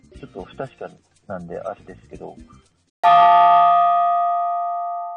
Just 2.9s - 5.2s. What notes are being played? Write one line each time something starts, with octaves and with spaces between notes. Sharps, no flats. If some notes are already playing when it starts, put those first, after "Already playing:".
F5 A5 D6 D#6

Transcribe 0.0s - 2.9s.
ちょっと不確かなんであれですけど、うん